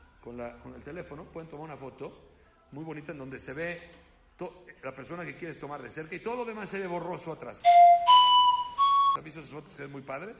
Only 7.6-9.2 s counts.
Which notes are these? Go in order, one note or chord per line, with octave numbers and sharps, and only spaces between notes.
F5
B5
C#6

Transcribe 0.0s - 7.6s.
con, el teléfono, pueden tomar una foto muy bonita en donde se ve la persona que quieres tomar de cerca y todo lo demás se ve borroso atrás.